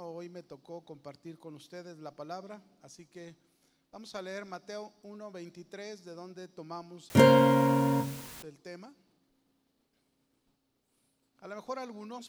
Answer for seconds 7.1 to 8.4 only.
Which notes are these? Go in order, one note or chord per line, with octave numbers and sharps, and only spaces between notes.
C#3 A#3 C5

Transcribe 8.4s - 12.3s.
el tema. A lo mejor algunos